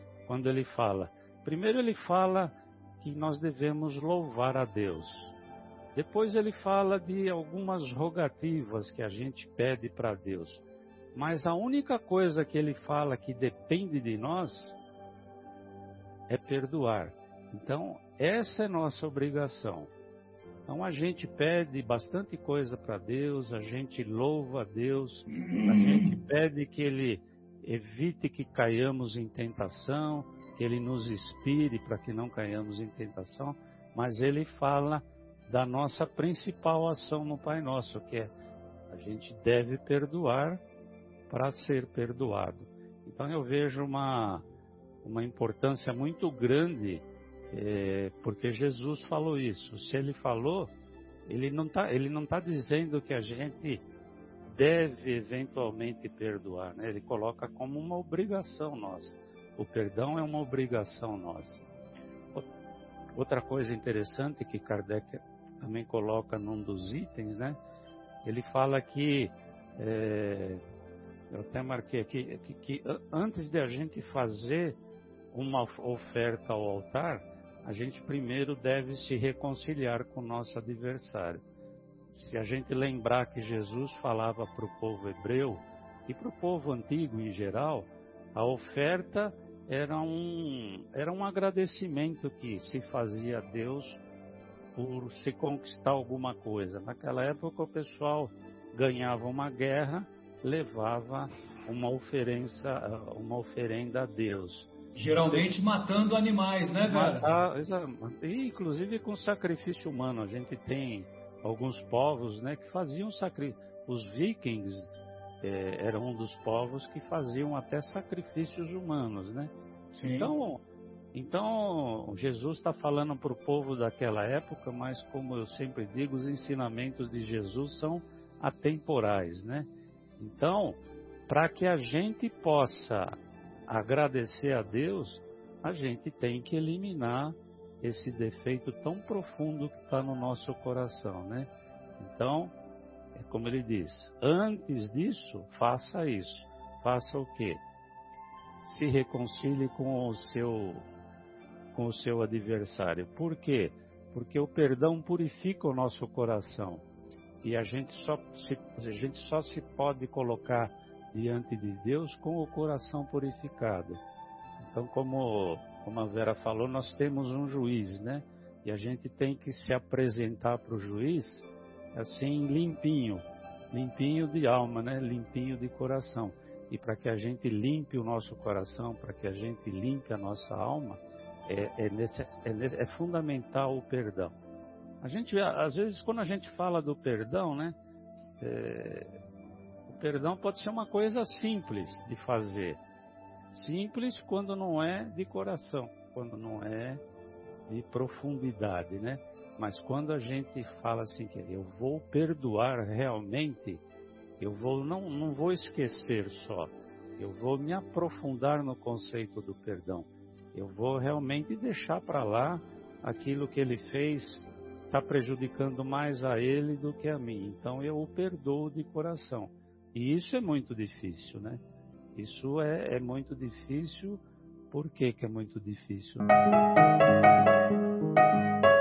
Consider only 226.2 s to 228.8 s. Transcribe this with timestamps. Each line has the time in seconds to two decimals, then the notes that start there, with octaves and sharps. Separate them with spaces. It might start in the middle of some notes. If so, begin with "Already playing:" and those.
Already playing: G#2
226.29 D#5 F#5
226.46 G#3
226.52 E5 G#5
226.76 D#3 D#5 F#5
227.00 C#5 E5
227.08 G#2
227.23 D#5 F#5
227.38 G#2
227.46 C#5 E5
227.70 G#3
228.01 D#3
228.16 D#5 F#5
228.33 G#2
228.63 C#5 E5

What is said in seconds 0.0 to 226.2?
Quando ele fala. Primeiro, ele fala que nós devemos louvar a Deus. Depois, ele fala de algumas rogativas que a gente pede para Deus. Mas a única coisa que ele fala que depende de nós é perdoar. Então, essa é nossa obrigação. Então a gente pede bastante coisa para Deus, a gente louva a Deus, a gente pede que Ele evite que caiamos em tentação, que Ele nos inspire para que não caiamos em tentação, mas Ele fala da nossa principal ação no Pai Nosso, que é a gente deve perdoar para ser perdoado. Então eu vejo uma, uma importância muito grande é, porque Jesus falou isso. Se ele falou, ele não está tá dizendo que a gente deve eventualmente perdoar, né? Ele coloca como uma obrigação nossa. O perdão é uma obrigação nossa. Outra coisa interessante que Kardec também coloca num dos itens, né? Ele fala que é, eu até marquei aqui que, que antes de a gente fazer uma oferta ao altar, a gente primeiro deve se reconciliar com o nosso adversário. Se a gente lembrar que Jesus falava para o povo hebreu e para o povo antigo em geral, a oferta era um, era um agradecimento que se fazia a Deus por se conquistar alguma coisa. Naquela época o pessoal ganhava uma guerra, levava uma oferença, uma oferenda a Deus. Geralmente matando animais, né, velho? Matar, e, inclusive com sacrifício humano. A gente tem alguns povos né, que faziam sacrifício. Os vikings é, eram um dos povos que faziam até sacrifícios humanos, né? Sim. Então, então Jesus está falando para o povo daquela época, mas como eu sempre digo, os ensinamentos de Jesus são atemporais, né? Então, para que a gente possa agradecer a Deus, a gente tem que eliminar esse defeito tão profundo que está no nosso coração, né? Então, É como ele diz: antes disso, faça isso. Faça o quê? Se reconcilie com o seu com o seu adversário. Por quê? Porque o perdão purifica o nosso coração. E a gente só se, a gente só se pode colocar diante de Deus com o coração purificado. Então, como, como a Vera falou, nós temos um juiz, né? E a gente tem que se apresentar para o juiz assim limpinho, limpinho de alma, né? Limpinho de coração. E para que a gente limpe o nosso coração, para que a gente limpe a nossa alma, é, é, é, é fundamental o perdão. A gente, às vezes, quando a gente fala do perdão, né? É, o perdão pode ser uma coisa simples de fazer. Simples quando não é de coração, quando não é de profundidade, né? Mas quando a gente fala assim que eu vou perdoar realmente, eu vou não, não vou esquecer só, eu vou me aprofundar no conceito do perdão. Eu vou realmente deixar para lá aquilo que ele fez está prejudicando mais a ele do que a mim. Então eu o perdoo de coração. E isso é muito difícil, né? Isso é, é muito difícil por que, que é muito difícil?